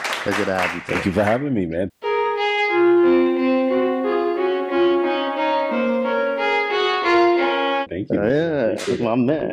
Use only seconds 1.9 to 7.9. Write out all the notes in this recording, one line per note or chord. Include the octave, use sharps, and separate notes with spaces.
G#4 A#4
G#4
F4
C4
C4
C4 F#4
F4 G#4
C#4 F#4
C#4 F4
C#4 D#4
C#4 D#4
A#3 C5
C#4 A#4
G#4 A#4
F#4 G#4
F4 A#4
C#4 A#4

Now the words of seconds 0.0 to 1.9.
pleasure to have you. Thank you for having me, man.